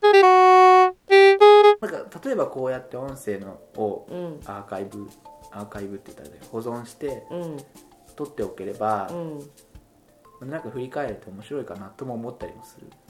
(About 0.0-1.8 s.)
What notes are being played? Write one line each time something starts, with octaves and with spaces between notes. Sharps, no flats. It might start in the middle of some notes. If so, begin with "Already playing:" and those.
G#4
G4
F#4
G4
G#4
G#4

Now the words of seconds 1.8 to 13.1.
なんか例えばこうやって音声のをうん。アーカイブアーカイブって言ったら保存してうん。撮っておければう、ん。なんか振り返れて面白いかなとも思ったりもする